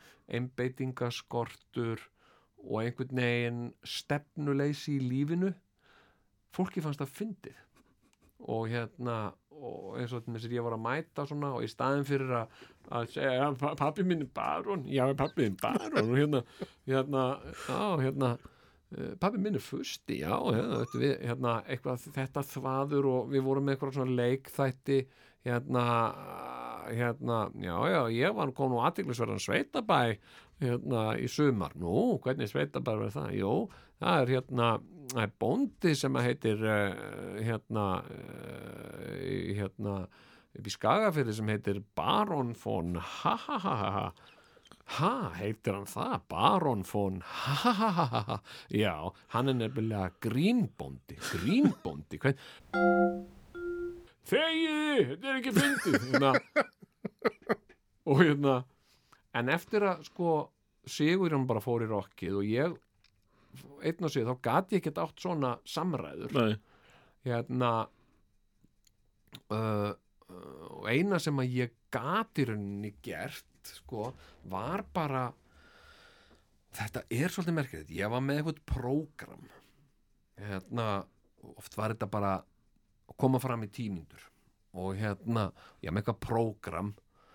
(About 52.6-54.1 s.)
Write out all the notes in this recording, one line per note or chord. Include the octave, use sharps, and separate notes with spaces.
G3 F4 C5 F5
F4